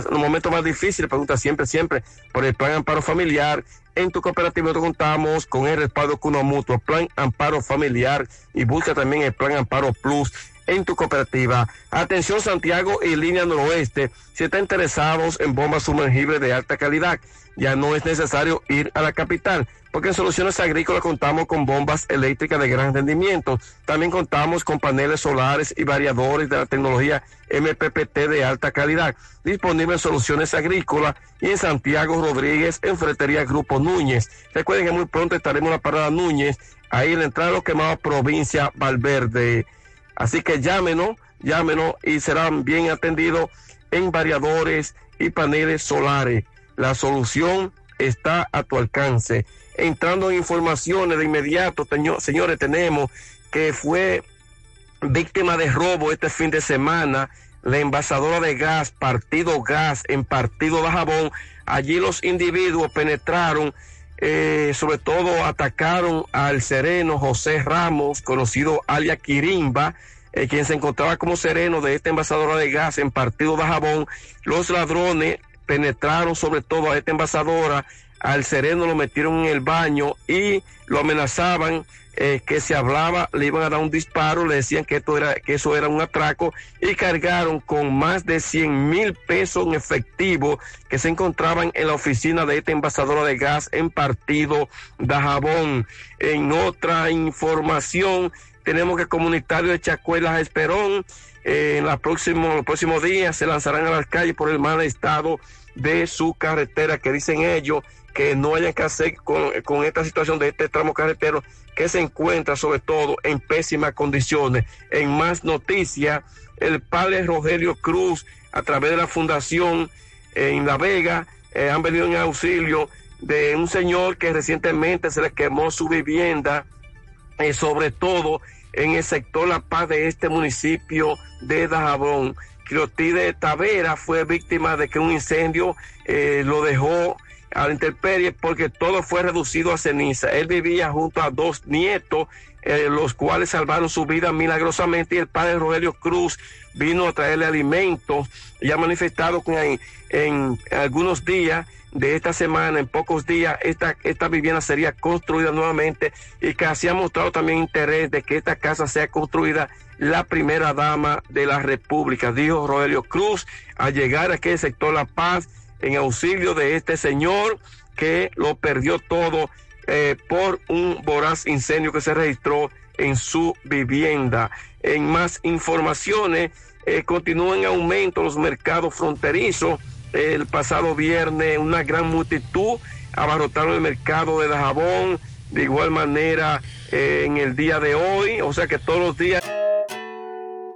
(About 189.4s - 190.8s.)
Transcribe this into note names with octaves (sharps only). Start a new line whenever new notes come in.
G#3 F4 D#5 E5
A3 F#4 B4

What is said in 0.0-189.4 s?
En los momentos más difíciles, pregunta siempre, siempre por el Plan Amparo Familiar. En tu cooperativa nosotros contamos con el respaldo Cuno Mutuo, Plan Amparo Familiar y busca también el Plan Amparo Plus en tu cooperativa. Atención Santiago y línea noroeste, si están interesados en bombas sumergibles de alta calidad, ya no es necesario ir a la capital, porque en Soluciones Agrícolas contamos con bombas eléctricas de gran rendimiento. También contamos con paneles solares y variadores de la tecnología MPPT de alta calidad, disponible en Soluciones Agrícolas y en Santiago Rodríguez, en Fretería Grupo Núñez. Recuerden que muy pronto estaremos en la parada Núñez, ahí en la entrada de lo quemado provincia Valverde. Así que llámenos, llámenos y serán bien atendidos en variadores y paneles solares. La solución está a tu alcance. Entrando en informaciones de inmediato, señores, tenemos que fue víctima de robo este fin de semana la envasadora de gas, partido gas en partido de jabón. Allí los individuos penetraron, eh, sobre todo atacaron al sereno José Ramos, conocido alias Quirimba, eh, quien se encontraba como sereno de esta envasadora de gas en partido de jabón. Los ladrones penetraron sobre todo a esta envasadora, al sereno lo metieron en el baño y lo amenazaban eh, que se hablaba, le iban a dar un disparo, le decían que esto era, que eso era un atraco y cargaron con más de 100 mil pesos en efectivo que se encontraban en la oficina de esta envasadora de gas en partido de Jabón. En otra información, tenemos que el comunitario de Chacuelas Esperón, eh, en la próximo, los próximos días se lanzarán a las calles por el mal estado de su carretera, que dicen ellos que no hayan que hacer con, con esta situación de este tramo carretero que se encuentra sobre todo en pésimas condiciones. En más noticias, el padre Rogelio Cruz, a través de la fundación en La Vega, eh, han venido en auxilio de un señor que recientemente se le quemó su vivienda, eh, sobre todo en el sector La Paz de este municipio de Dajabón. Clotilde Tavera fue víctima de que un incendio eh, lo dejó a la intemperie porque todo fue reducido a ceniza. Él vivía junto a dos nietos, eh, los cuales salvaron su vida milagrosamente y el padre Rogelio Cruz vino a traerle alimentos y ha manifestado que en, en algunos días de esta semana, en pocos días, esta, esta vivienda sería construida nuevamente y que así ha mostrado también interés de que esta casa sea construida la primera dama de la República, dijo Rogelio Cruz, al llegar a aquel sector La Paz en auxilio de este señor que lo perdió todo eh, por un voraz incendio que se registró en su vivienda. En más informaciones, eh, continúan en aumento los mercados fronterizos. El pasado viernes una gran multitud abarrotaron el mercado de Dajabón, de igual manera eh, en el día de hoy, o sea que todos los días